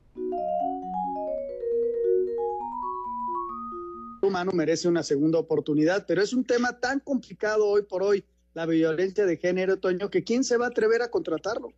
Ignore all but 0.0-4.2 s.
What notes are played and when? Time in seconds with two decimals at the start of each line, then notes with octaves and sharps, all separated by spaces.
0.15 B3 D#4 F#4
0.32 F5
0.37 F#3 D#5
0.48 F5
0.60 C#4 F#4 F#5
0.82 F#3 F#5
0.94 G#5
1.04 C#4 F#4 G#5
1.16 D#5
1.27 B3 C#5
1.38 C#5
1.49 F#4 B4
1.60 A#4
1.72 B3 A#4
1.83 B4
1.94 F#4 A#4
2.04 F#4
2.16 B3
2.27 A#4
2.38 F#4 G#5
2.50 G#5
2.60 B3 A#5
2.72 B5
2.82 F#4 C#6
2.94 B5
3.04 A#3 B5
3.20 B5
3.28 F4
3.35 C#6
3.49 A#3 D#6
3.72 F4
3.94 A#3